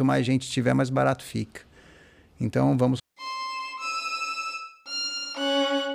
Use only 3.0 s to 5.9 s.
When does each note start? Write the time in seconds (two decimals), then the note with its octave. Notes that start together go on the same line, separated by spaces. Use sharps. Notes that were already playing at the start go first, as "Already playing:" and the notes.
3.19 C6 E7
3.80 E6 D#7
4.87 F6
5.37 C#4 F#6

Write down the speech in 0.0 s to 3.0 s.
mais gente tiver, mais barato fica. Então vamos